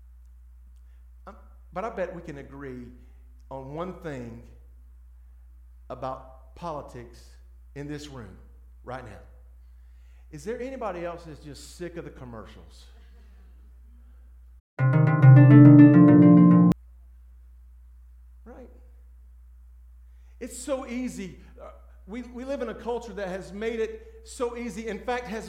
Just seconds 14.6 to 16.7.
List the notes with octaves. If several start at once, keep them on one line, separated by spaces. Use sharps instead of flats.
C3
D#3
C3
C3
D4
A3
D#3
D4
F3
A#2
C4
C4
A#2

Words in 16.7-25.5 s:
Right? It's so easy. Uh, we, we live in a culture that has made it so easy, in fact, has